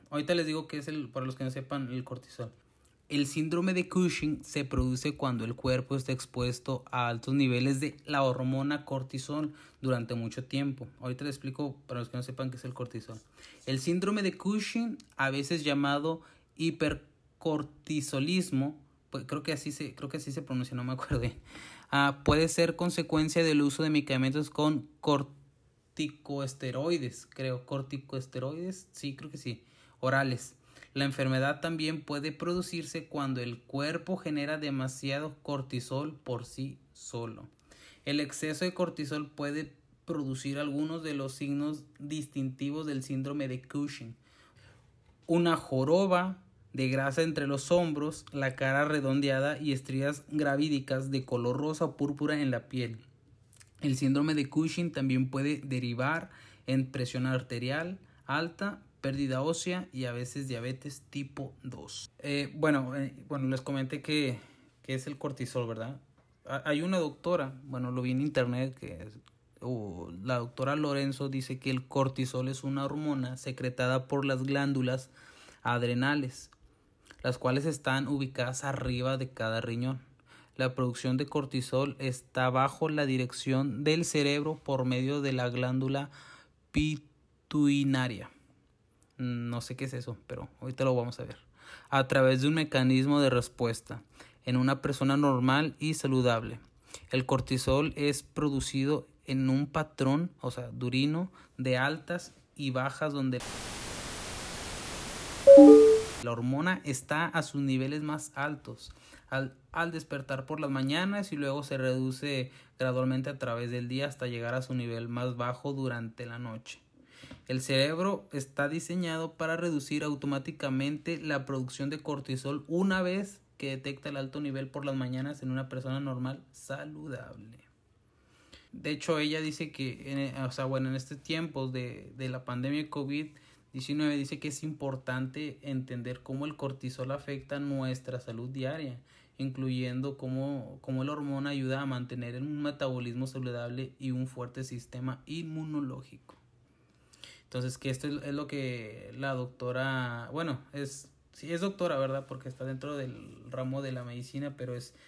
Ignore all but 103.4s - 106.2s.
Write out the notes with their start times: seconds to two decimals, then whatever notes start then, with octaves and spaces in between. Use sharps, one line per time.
105.47 C#5
105.57 D4
105.67 A4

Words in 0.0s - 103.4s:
Ahorita les digo que es el, para los que no sepan, el cortisol. El síndrome de Cushing se produce cuando el cuerpo está expuesto a altos niveles de la hormona cortisol durante mucho tiempo. Ahorita les explico para los que no sepan qué es el cortisol. El síndrome de Cushing, a veces llamado hipercortisolismo, pues creo que así se, creo que así se pronuncia, no me acuerdo ah, puede ser consecuencia del uso de medicamentos con corticosteroides, creo, corticosteroides, sí, creo que sí, orales la enfermedad también puede producirse cuando el cuerpo genera demasiado cortisol por sí solo. El exceso de cortisol puede producir algunos de los signos distintivos del síndrome de Cushing. Una joroba de grasa entre los hombros, la cara redondeada y estrías gravídicas de color rosa o púrpura en la piel. El síndrome de Cushing también puede derivar en presión arterial alta, pérdida ósea y a veces diabetes tipo 2. Eh, bueno, eh, bueno, les comenté que, que, es el cortisol, ¿verdad? Hay una doctora, bueno, lo vi en internet, que la doctora Lorenzo dice que el cortisol es una hormona secretada por las glándulas adrenales, las cuales están ubicadas arriba de cada riñón. La producción de cortisol está bajo la dirección del cerebro por medio de la glándula pituitaria no sé qué es eso, pero ahorita lo vamos a ver. A través de un mecanismo de respuesta en una persona normal y saludable. El cortisol es producido en un patrón, o sea, durino, de altas y bajas donde